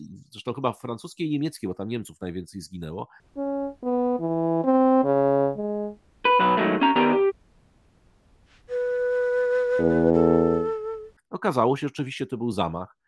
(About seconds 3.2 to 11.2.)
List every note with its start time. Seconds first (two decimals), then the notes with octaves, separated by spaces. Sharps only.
3.37 C#4
3.84 B3
4.20 E3
4.64 C4
5.04 C#3
5.57 G#3
6.25 B4
6.39 B1 F#3 B4
6.57 D#3 F#3 G#3 A3
6.81 C#4 A#5
6.96 D#3 B3 G4 A#4 D5 A#5
7.13 G4
8.70 B4
9.79 E2
10.14 A4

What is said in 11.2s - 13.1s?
Okazało się, że rzeczywiście to był zamach.